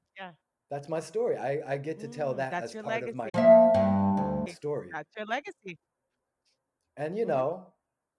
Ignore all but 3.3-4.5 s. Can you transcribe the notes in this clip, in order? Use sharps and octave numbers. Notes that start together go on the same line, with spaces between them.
F3 A#3 E5
G2
D2